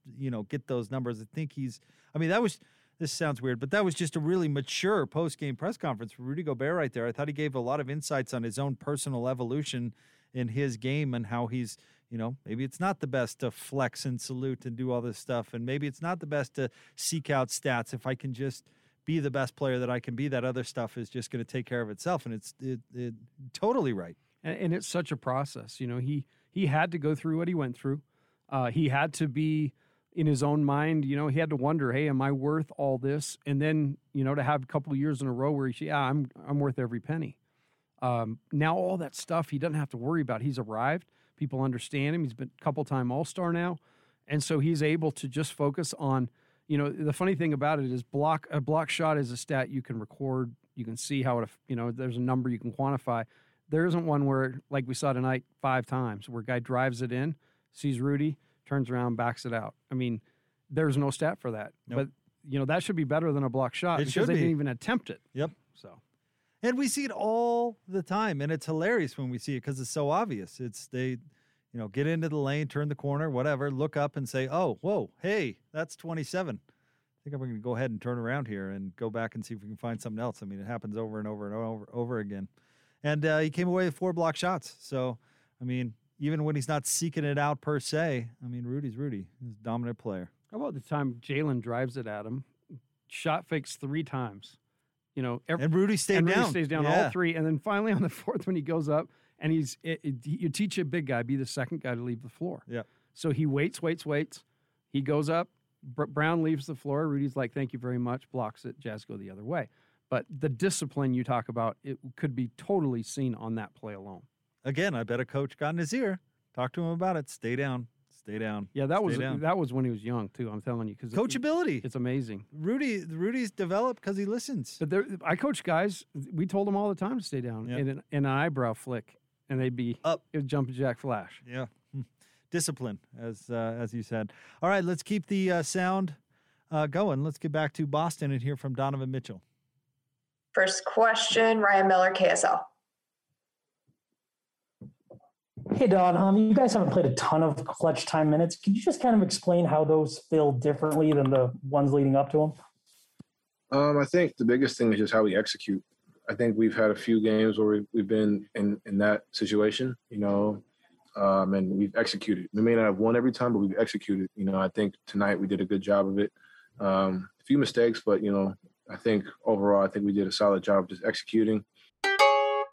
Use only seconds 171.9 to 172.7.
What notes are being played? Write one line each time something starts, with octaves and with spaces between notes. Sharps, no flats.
G4
G#4 C#5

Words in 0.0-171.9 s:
you know get those numbers. I think he's. I mean, that was. This sounds weird, but that was just a really mature post game press conference for Rudy Gobert right there. I thought he gave a lot of insights on his own personal evolution in his game and how he's you know, maybe it's not the best to flex and salute and do all this stuff. And maybe it's not the best to seek out stats. If I can just be the best player that I can be. That other stuff is just going to take care of itself, and it's it, it totally right. And, and, it's such a process. You know, he he had to go through what he went through. Uh, he had to be in his own mind. You know, he had to wonder, hey, am I worth all this? And then you know, to have a couple years in a row where he's, yeah, I'm I'm worth every penny. Um, now all that stuff he doesn't have to worry about. He's arrived. People understand him. He's been a couple time All Star now, and so he's able to just focus on you know, the funny thing about it is block a block shot is a stat you can record. You can see how it, you know, there's a number you can quantify. There isn't one where, like we saw tonight, five times where a guy drives it in, sees Rudy, turns around, backs it out. I mean, there's no stat for that. Nope. But you know that should be better than a block shot it because they be. didn't even attempt it. Yep. So, and we see it all the time, and it's hilarious when we see it because it's so obvious. It's they you know, get into the lane, turn the corner, whatever, look up and say, oh, whoa, hey, that's 27. I think I'm going to go ahead and turn around here and go back and see if we can find something else. I mean, it happens over and over and over over again. And uh, he came away with four block shots. So, I mean, even when he's not seeking it out per se, I mean, Rudy's Rudy. He's a dominant player. How about the time Jaylen drives it at him, shot fakes three times? You know, every, and Rudy stayed and Rudy down. stays down yeah. all three, and then finally on the fourth, when he goes up, and he's eh, eh, it, it, you teach a big guy be the second guy to leave the floor. Yeah. So he waits, waits, waits. He goes up. Brown leaves the floor. Rudy's like, "Thank you very much." Blocks it. Jazz go the other way. But the discipline you talk about, it could be totally seen on that play alone. Again, I bet a coach got in his ear. Talk to him about it. Stay down. Stay down. Yeah, that Stay was down. that was when he was young too. I'm telling you, because coachability. It, it's amazing. Rudy, Rudy's developed because he listens. But there, I coach guys. We told them all the time to stay down yep. in, an, in an eyebrow flick, and they'd be up. It would jump jack flash. Yeah, discipline, as uh, as you said. All right, let's keep the uh, sound uh, going. Let's get back to Boston and hear from Donovan Mitchell. First question, Ryan Miller, KSL. Hey Don, um, you guys haven't played a ton of clutch time minutes. Can you just kind of explain how those feel differently than the ones leading up to them? Um, I think the biggest thing is just how we execute. I think we've had a few games where we've, we've been in, in that situation, you know, um, and we've executed. We may not have won every time, but we've executed. You know, I think tonight we did a good job of it. Um, a few mistakes, but you know, I think overall, I think we did a solid job just executing,